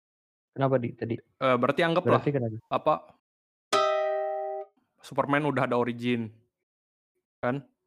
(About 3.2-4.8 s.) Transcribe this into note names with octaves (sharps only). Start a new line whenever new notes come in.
G4 D#5 E5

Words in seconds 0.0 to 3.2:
Kenapa di tadi? Eh, berarti anggaplah Berarti kenapa? apa